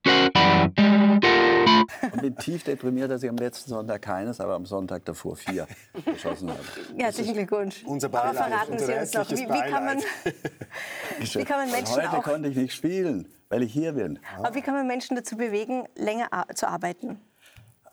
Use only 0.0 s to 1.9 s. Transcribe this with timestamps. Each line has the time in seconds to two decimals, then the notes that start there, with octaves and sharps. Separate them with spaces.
0.06 C#4 F#4 A#4 C5 F5 F#5
0.35 F#2 E3 G3 D5 F#5 B5
0.78 G3 G#3
1.23 F4 G4 A4 A#4 F#5
1.66 A3 F4 B5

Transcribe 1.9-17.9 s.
Und bin tief deprimiert, dass ich am letzten Sonntag keines, aber am Sonntag davor vier geschossen habe. Herzlichen Glückwunsch. Unser Beileid, aber verraten Sie uns noch, wie, wie, kann man, wie kann man Menschen Heute auch... konnte ich nicht spielen, weil ich hier bin. Aber wie kann man Menschen dazu bewegen, länger zu arbeiten?